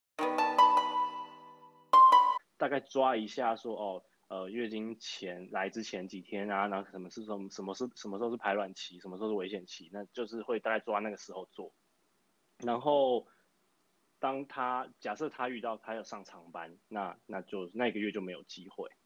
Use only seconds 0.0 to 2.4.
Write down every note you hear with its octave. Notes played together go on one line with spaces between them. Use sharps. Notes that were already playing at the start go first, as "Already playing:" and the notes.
D#3 G3 B3
A5
B5
B5
C6
B5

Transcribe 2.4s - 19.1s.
大概抓一下说哦。呃，月经前来之前几天啊，然后什么是什么什么是什么时候是排卵期，什么时候是危险期，那就是会大概抓那个时候做。然后，当他假设他遇到他要上长班，那那就那个月就没有机会。